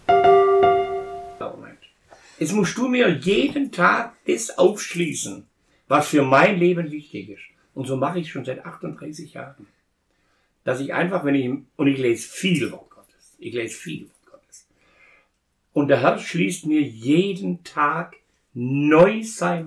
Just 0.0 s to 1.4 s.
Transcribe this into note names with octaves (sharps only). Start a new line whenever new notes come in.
G4 F5
G4 F5
F5